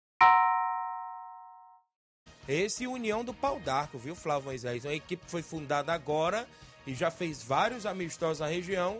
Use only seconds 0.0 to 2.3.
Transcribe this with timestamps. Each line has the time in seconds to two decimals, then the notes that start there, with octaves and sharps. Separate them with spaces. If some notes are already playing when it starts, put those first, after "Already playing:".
0.21 F#5 A#5 C6 E6 A#6 D7